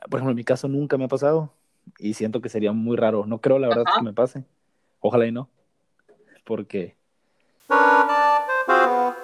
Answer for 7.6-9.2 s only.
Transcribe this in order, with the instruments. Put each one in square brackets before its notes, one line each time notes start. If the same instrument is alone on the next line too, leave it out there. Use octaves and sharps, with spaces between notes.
[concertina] C#4 D4 A#4 B4 C#5
D5 A5
C5
C4 F4 F#4 G#4 C5 F5
B3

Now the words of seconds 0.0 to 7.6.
por ejemplo, en mi caso nunca me ha pasado y siento que sería muy raro. No creo, la verdad, Ajá. que me pase. Ojalá y no, porque